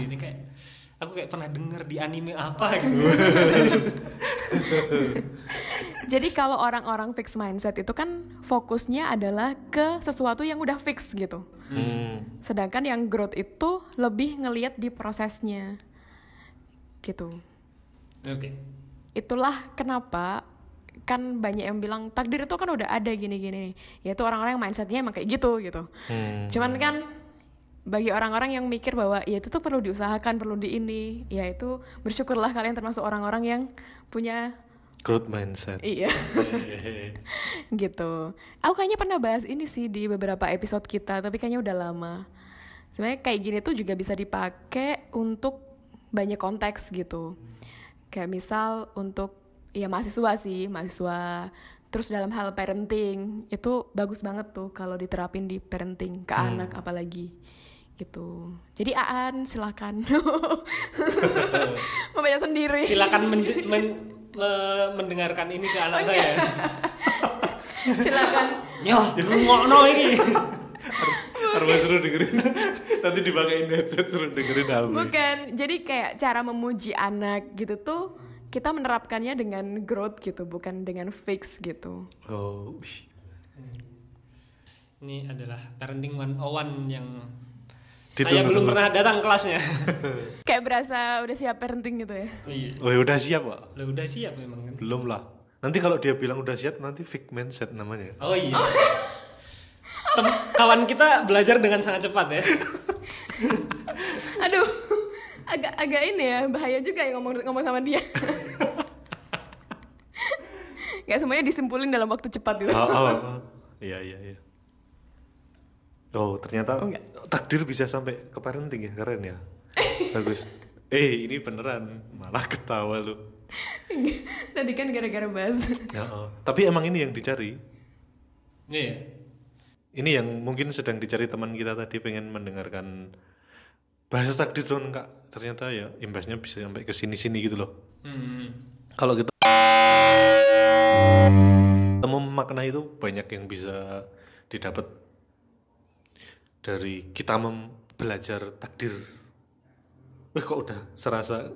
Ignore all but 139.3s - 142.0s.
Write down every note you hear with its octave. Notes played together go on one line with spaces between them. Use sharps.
C#5 G5
G2 G3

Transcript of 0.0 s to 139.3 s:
Wih, ini kayak aku kayak pernah denger di anime apa gitu. Jadi kalau orang-orang fix mindset itu kan fokusnya adalah ke sesuatu yang udah fix gitu. Hmm. Sedangkan yang growth itu lebih ngeliat di prosesnya. Gitu. Oke. Itulah kenapa kan banyak yang bilang takdir itu kan udah ada gini-gini. Yaitu orang-orang yang mindsetnya emang kayak gitu gitu. Hmm. Cuman kan bagi orang-orang yang mikir bahwa ya itu tuh perlu diusahakan, perlu di ini, ya itu bersyukurlah kalian termasuk orang-orang yang punya Growth mindset. iya gitu. Aku kayaknya pernah bahas ini sih di beberapa episode kita, tapi kayaknya udah lama. Sebenarnya kayak gini tuh juga bisa dipakai untuk banyak konteks gitu. Kayak misal untuk ya mahasiswa sih, mahasiswa terus dalam hal parenting itu bagus banget tuh kalau diterapin di parenting ke anak apalagi gitu. Jadi Aan silakan membaca sendiri. Silakan men- men- me- mendengarkan ini ke anak saya. silakan. Nyoh, rungokno iki. Harus suruh dengerin. Nanti dipakein headset suruh dengerin album. Bukan, jadi kayak cara memuji anak gitu tuh kita menerapkannya dengan growth gitu, bukan dengan fix gitu. Oh. wih. Ini adalah parenting 101 yang Ditunggu-tunggu. saya belum pernah datang kelasnya. Kayak berasa udah siap parenting gitu ya. Iya. Oh, ya udah siap, Pak. Lah udah siap memang kan. Belum lah. Nanti kalau dia bilang udah siap, nanti fake mindset namanya. Oh iya. Tem- kawan kita belajar dengan sangat cepat ya. Aduh, agak agak ini ya bahaya juga ya ngomong ngomong sama dia. Gak semuanya disimpulin dalam waktu cepat gitu. Oh, oh, oh. Iya, iya, iya. Oh, ternyata Oh, enggak. takdir bisa sampai ke parenting ya, keren ya. Bagus. Eh, ini beneran malah ketawa lu. Tadi kan gara-gara bahas. Ya, oh. Tapi emang ini yang dicari. Iya. Ini yang mungkin sedang dicari teman kita tadi pengen mendengarkan bahasa takdir dong kak. Ternyata ya imbasnya bisa sampai ke sini-sini gitu loh. Hmm. Kalau kita